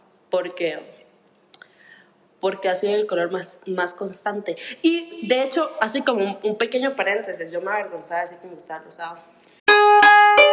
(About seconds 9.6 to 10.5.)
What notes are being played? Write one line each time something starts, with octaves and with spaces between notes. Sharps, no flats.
G#4
G#4
D5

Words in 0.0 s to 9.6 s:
porque, porque ha sido el color más, más constante. Y de hecho, así como un, pequeño paréntesis, yo me avergonzaba así que me gustaba el rosado.